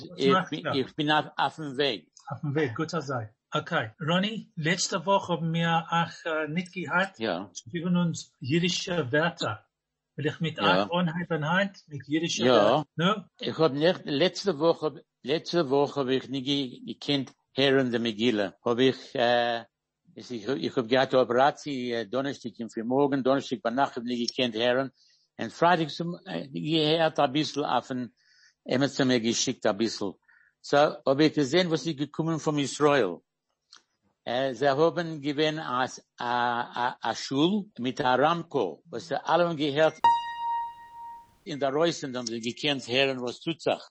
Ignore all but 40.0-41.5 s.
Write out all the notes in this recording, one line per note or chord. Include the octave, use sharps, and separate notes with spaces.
A#5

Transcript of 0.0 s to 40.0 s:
ich, bin- ich bin auf, auf dem Weg. auf dem Weg, guter sei. Okay, Ronnie, letzte Woche haben wir auch äh, nicht gehabt, Ja. wir haben uns jüdische Wörter. Will ich mit Ja. anhalten Hand, mit jüdischen Ja. No? Ich hab nicht, letzte Woche, letzte Woche habe ich nicht ge- gekannt, hören der Megillah. Hab ich, äh, ich, ich, ich hab gehabt Operation, äh, Donnerstag im Frühmorgen, Donnerstag bei Nacht ich nicht gekannt hören. Und Freitag zum, äh, gehört ein bisschen auf ein, immer zu mir geschickt ein bisschen. So, hab ich gesehen, was ich gekommen vom Israel. Sie haben gewinn als a, a, a Schul mit a Ramko, was sie allem gehört